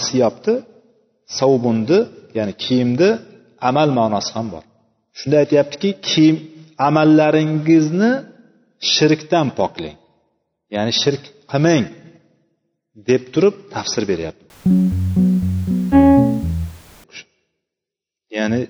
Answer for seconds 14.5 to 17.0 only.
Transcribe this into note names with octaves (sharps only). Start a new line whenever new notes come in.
F#3 C#4
F#2
F#3 B3
F#2
F#3 B3
E2 C#4
B2 A3
E2